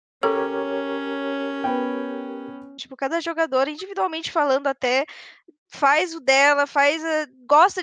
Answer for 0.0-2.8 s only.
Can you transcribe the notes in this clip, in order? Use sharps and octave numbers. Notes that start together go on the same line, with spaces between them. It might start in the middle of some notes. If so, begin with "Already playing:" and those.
C#4 G4 A4 A#4 C#5
B3 G5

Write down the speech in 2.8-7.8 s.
Tipo, cada jogadora, individualmente falando até, faz o dela, faz a, gosta